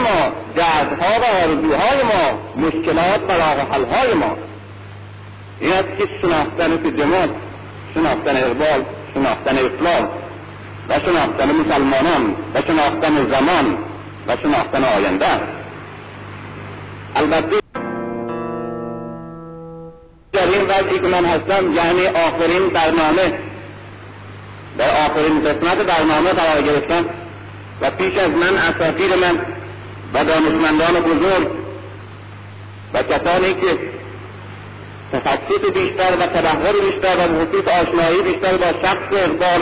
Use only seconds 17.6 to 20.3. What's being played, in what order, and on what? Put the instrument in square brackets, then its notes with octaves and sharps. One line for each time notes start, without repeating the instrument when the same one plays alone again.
[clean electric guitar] G2 E3 C4 [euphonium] A#2
[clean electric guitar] E3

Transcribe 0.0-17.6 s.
ما دردها و آرزوهای ما مشکلات و راه ما. این است که شناختن جمال شناختن اقبال شناختن اسلام و شناختن مسلمانان و شناختن زمان و شناختن آینده. البته